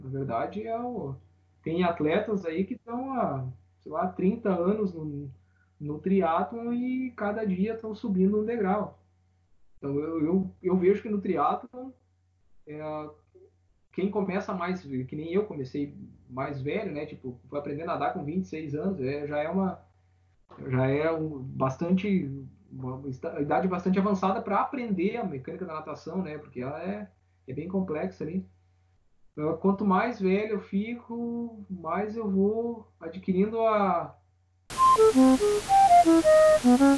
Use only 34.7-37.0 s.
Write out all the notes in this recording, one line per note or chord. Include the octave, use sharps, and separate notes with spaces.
C6
A4
C4
G#4
G5
F5
E4
D#5
B3
C#4